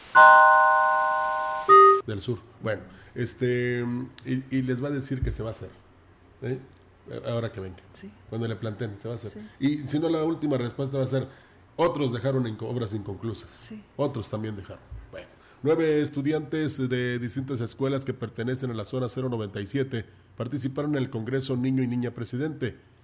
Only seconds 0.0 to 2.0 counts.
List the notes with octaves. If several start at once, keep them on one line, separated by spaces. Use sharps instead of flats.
D#5 G5 A#5 C6 F#6
G4 D#6 A#6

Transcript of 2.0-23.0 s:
Del sur. Bueno, este, y, les va a decir que se va a hacer. ¿eh? Ahora que venga. Sí. Cuando le planteen, se va a hacer. Y si no, la última respuesta va a ser, otros dejaron obras inconclusas. Sí. Otros también dejaron. Bueno. Nueve estudiantes de distintas escuelas que pertenecen a la zona 097 participaron en el Congreso Niño y Niña Presidente.